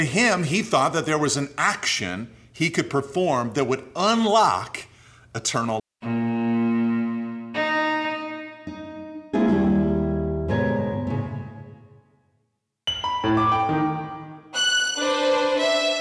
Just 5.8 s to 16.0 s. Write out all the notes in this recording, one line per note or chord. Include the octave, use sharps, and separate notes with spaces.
A#2
D#4
D#4
G#3 A#3 C4 E4 F4 G#4
D#2 G3 E4 G4
D2 G#2 B2 A#4 C#5
A2 C#3
F#7
B5
A2
D6
G5
D#3
F#6
D4 B4 C5
E5